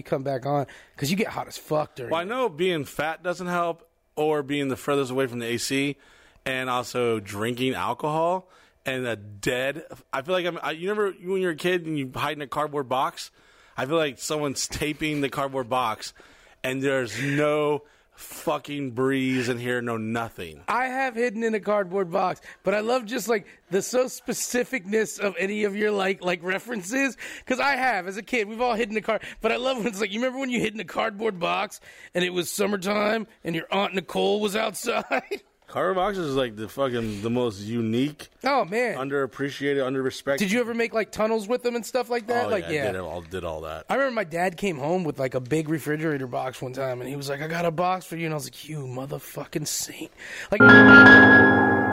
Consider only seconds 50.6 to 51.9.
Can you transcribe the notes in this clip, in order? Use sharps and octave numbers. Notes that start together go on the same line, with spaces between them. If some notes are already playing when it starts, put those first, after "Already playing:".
Already playing: A#2 G#3 C4 F6
G#6
F6
G#6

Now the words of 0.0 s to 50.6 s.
come back on, because you get hot as fuck during. Well, I know being fat doesn't help, or being the furthest away from the AC, and also drinking alcohol and a dead. I feel like I'm. I, you never when you're a kid and you hide in a cardboard box. I feel like someone's taping the cardboard box, and there's no fucking breeze in here, no nothing. I have hidden in a cardboard box, but I love just like the so specificness of any of your like like references because I have as a kid. We've all hidden a card, but I love when it's like you remember when you hid in a cardboard box and it was summertime and your aunt Nicole was outside. Cardboard boxes is like the fucking the most unique, oh man, underappreciated, underrespected. did you ever make like tunnels with them and stuff like that? Oh, like yeah, I did all did all that. I remember my dad came home with like a big refrigerator box one time, and he was like, "I got a box for you," and I was like, "You motherfucking saint!" Like